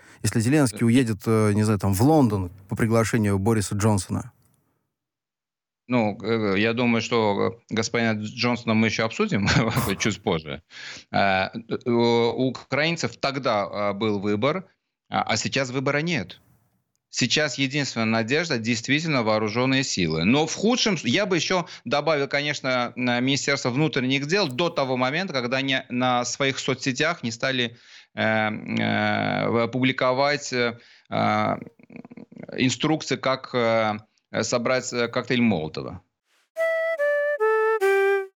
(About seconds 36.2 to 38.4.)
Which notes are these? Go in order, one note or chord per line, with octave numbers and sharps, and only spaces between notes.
E5
D5
A4
G4